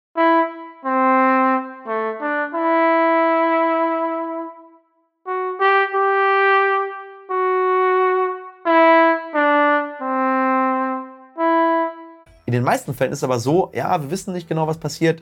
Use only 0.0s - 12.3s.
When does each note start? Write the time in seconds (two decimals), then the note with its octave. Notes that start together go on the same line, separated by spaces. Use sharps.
0.17 E4
0.85 C4
1.87 A3
2.21 D4
2.55 E4
5.27 F#4
5.60 G4
5.95 G4
7.31 F#4
8.66 E4
9.34 D4
10.02 C4
11.38 E4